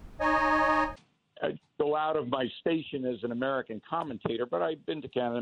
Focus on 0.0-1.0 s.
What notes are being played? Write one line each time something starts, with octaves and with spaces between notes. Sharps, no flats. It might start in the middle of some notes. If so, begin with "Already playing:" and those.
D#4 C#5 D#5 G#5